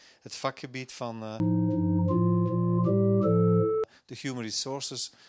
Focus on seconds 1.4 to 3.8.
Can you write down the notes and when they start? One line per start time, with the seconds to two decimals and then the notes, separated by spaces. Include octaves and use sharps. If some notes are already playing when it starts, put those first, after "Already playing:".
Already playing: A2 F3 D#4
1.72 G2 F3
2.09 A2 F3 F4
2.48 A#2 F3
2.86 A2 G3 G4
3.24 A2 F3 A4